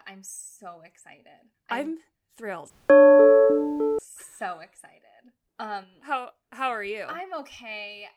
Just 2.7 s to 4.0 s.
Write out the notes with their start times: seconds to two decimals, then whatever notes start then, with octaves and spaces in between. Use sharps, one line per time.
2.90 D4 C#5
3.19 A4
3.50 D4
3.80 A4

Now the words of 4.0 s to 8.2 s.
So excited. Um how how are you? I'm okay.